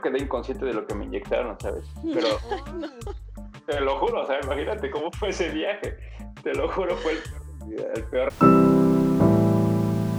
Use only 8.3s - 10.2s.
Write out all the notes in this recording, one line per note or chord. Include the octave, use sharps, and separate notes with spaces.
C3 E3 G3 E6
A2 E3 G3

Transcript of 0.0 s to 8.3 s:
quedé inconsciente de lo que me inyectaron, ¿sabes? Pero te lo juro, o sea, imagínate cómo fue ese viaje. Te lo juro, fue el vida, el peor